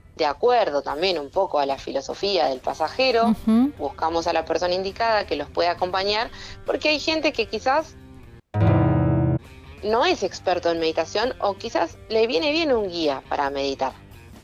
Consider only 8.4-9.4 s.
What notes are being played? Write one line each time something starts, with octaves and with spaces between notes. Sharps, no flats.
G#2
E2
C3